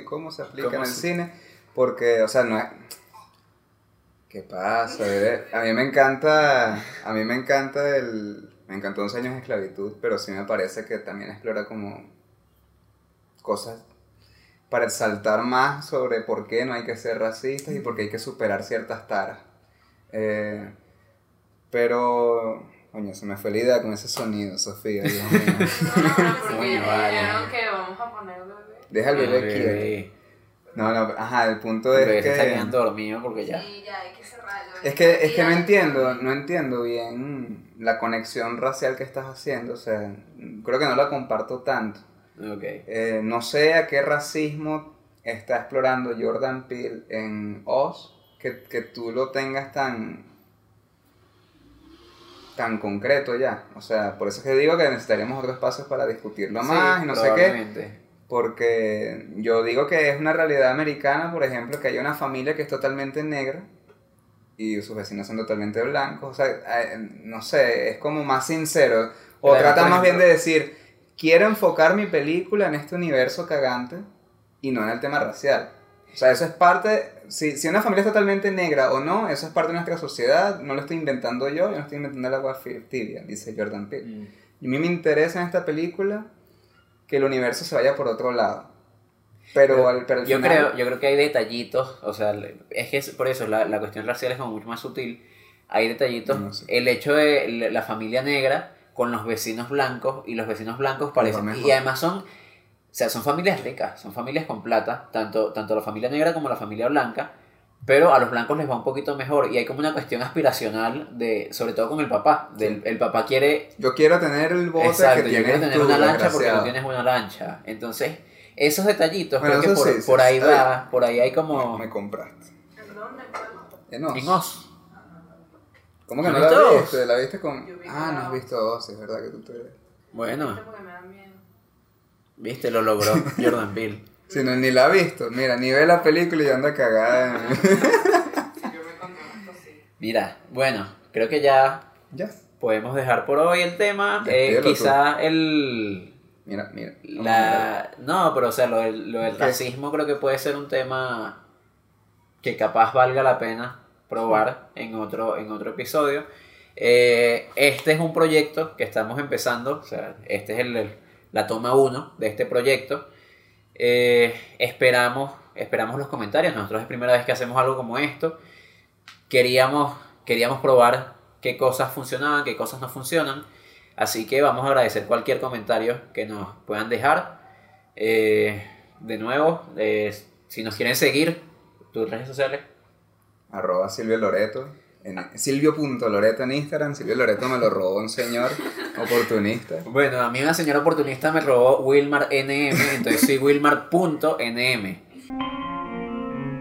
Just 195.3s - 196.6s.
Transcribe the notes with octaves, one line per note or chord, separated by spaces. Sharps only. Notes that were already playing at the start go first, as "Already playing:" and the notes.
Already playing: C4
C#4 C6
F3
A#3
C4
C#3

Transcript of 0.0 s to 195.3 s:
cómo se aplica ¿Cómo en el se- cine, porque, o sea, no es... ¿Qué pasa? bebé? A mí me encanta, a mí me encanta el... Me encantó 11 años de esclavitud, pero sí me parece que también explora como cosas para exaltar más sobre por qué no hay que ser racistas y por qué hay que superar ciertas taras. Eh, pero, coño, se me fue la idea con ese sonido, Sofía. Dios mío. No, Coño, vale. que vamos a poner bebé. Deja el bebé bebé. No, no, ajá, el punto El es se está que... quedando dormido porque ya. Sí, ya hay que cerrarlo. Es que, es que no entiendo, no entiendo bien la conexión racial que estás haciendo, o sea, creo que no la comparto tanto. Ok. Eh, no sé a qué racismo está explorando Jordan Peele en Oz, que, que tú lo tengas tan tan concreto ya. O sea, por eso es que digo que necesitaríamos otros espacios para discutirlo más Sí, y no sé qué. Porque yo digo que es una realidad americana, por ejemplo, que hay una familia que es totalmente negra y sus vecinos son totalmente blancos. O sea, eh, no sé, es como más sincero. O Claro, trata más bien de decir, quiero enfocar mi película en este universo cagante y no en el tema racial. O sea, eso es parte, si, si una familia es totalmente negra o no, eso es parte de nuestra sociedad, no lo estoy inventando yo, yo no estoy inventando el agua tibia, dice Jordan Peele. Mm. Y a mí me interesa en esta película que el universo se vaya por otro lado. Pero, al, pero al Yo final- creo, yo creo que hay detallitos, o sea, es que es por eso la, la cuestión racial es como mucho más sutil. Hay detallitos, No sé. el hecho de la familia negra con los vecinos blancos y los vecinos blancos parecen y además son, o sea, son familias ricas, son familias con plata, tanto tanto la familia negra como la familia blanca, pero a los blancos les va un poquito mejor y hay como una cuestión aspiracional de, sobre todo con el papá, del, el papá quiere Yo quiero tener el bote Exacto, que yo quiero tener tú, una lancha porque no tienes una lancha. Entonces, esos detallitos, Bueno, creo que por, sí, sí, por ahí está va, por ahí hay como... Me compraste. ¿En dónde? En Oz. En Oz. ¿Cómo que ¿No la viste Oz? viste? ¿La viste con...? Yo vi Ah, no has visto Oz, es verdad que tú te... Bueno, Porque me da miedo. viste, lo logró Jordan Peele. Si no, ni la ha visto. Mira, ni ve la película y anda cagada. en-. Mira, bueno, creo que ya ya. podemos dejar por hoy el tema. Eh, tú. quizá el... Mira, mira. La... No, pero o sea, lo del, lo del ¿Qué? racismo creo que puede ser un tema que capaz valga la pena probar en otro, en otro episodio. Eh, este es un proyecto que estamos empezando, o sea, este es el, la toma 1 de este proyecto. Eh, esperamos, esperamos los comentarios, nosotros es primera vez que hacemos algo como esto. Queríamos, queríamos probar qué cosas funcionaban, qué cosas no funcionan. Así que vamos a agradecer cualquier comentario que nos puedan dejar. Eh, de nuevo, si nos quieren seguir, tus redes sociales. Arroba Silvio Loreto. En, Silvio.loreto en Instagram. Silvio Loreto me lo robó un señor oportunista. Bueno, a mí una señora oportunista me robó Wilmar NM, entonces soy Wilmar.nm.